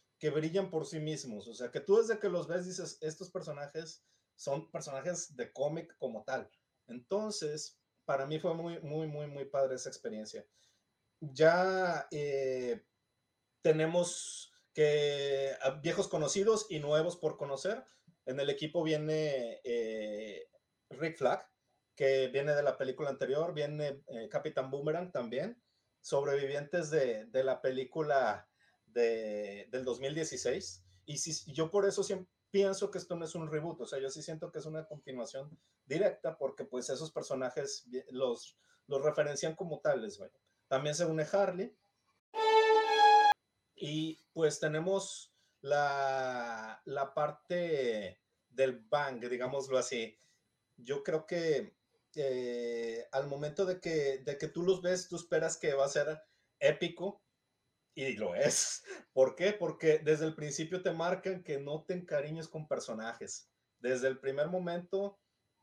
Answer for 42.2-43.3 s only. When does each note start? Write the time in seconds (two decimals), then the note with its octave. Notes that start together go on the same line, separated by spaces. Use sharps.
42.37 A4
42.88 G#5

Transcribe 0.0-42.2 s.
que brillan por sí mismos. O sea, que tú desde que los ves dices, estos personajes son personajes de cómic como tal. Entonces, para mí fue muy, muy, muy, muy padre esa experiencia. Ya eh, tenemos que viejos conocidos y nuevos por conocer. En el equipo viene eh, Rick Flag, que viene de la película anterior, viene eh, Capitán Boomerang también, sobrevivientes de, la película de, del 2016. Y si, yo por eso siempre pienso que esto no es un reboot, o sea, yo sí siento que es una continuación directa porque pues esos personajes los, los referencian como tales, bueno. También se une Harley